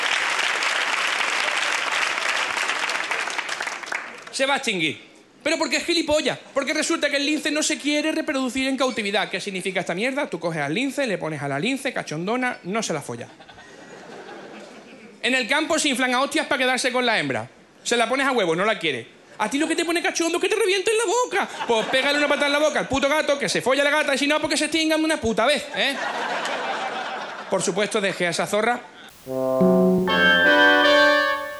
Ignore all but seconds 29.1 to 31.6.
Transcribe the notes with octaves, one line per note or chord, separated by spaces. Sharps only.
C3
F#3
F2 D4 A4 C#5 A5 G6
D4 F#4 B4
C#5 D5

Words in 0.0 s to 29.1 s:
Se va a extinguir. Pero porque es gilipollas. Porque resulta que el lince no se quiere reproducir en cautividad. ¿Qué significa esta mierda? Tú coges al lince, le pones a la lince, cachondona, no se la folla. En el campo se inflan a hostias para quedarse con la hembra. Se la pones a huevo, no la quiere. A ti lo que te pone cachondo es que te reviente en la boca. Pues pégale una patada en la boca al puto gato, que se folla la gata, y si no, porque se extingan una puta vez, ¿eh? Por supuesto, dejé a esa zorra